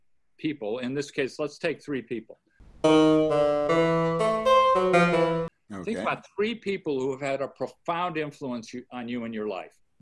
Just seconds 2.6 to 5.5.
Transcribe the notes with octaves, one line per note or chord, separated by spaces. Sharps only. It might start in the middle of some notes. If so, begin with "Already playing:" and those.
D#3
D3
E3
A3
C5
F#3
F3
E3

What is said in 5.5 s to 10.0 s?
Okay. Think about three people who have had a profound influence on you in your life.